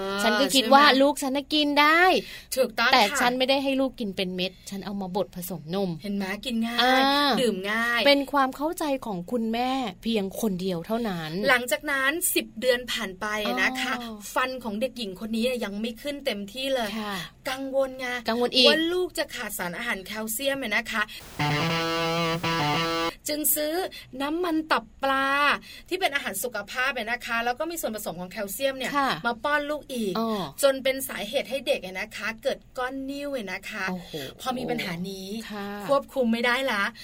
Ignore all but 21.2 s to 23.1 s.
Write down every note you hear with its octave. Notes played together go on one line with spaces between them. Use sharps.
D3
D3
E3
E3
E3
D3
E3